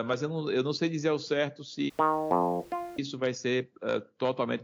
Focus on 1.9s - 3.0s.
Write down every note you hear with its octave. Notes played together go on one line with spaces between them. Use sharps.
D#3
F2
F4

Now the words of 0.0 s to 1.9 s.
mas eu não, eu não, sei dizer ao certo se